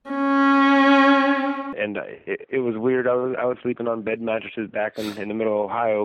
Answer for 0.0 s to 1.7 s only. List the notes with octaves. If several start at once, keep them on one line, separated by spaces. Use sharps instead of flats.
C#4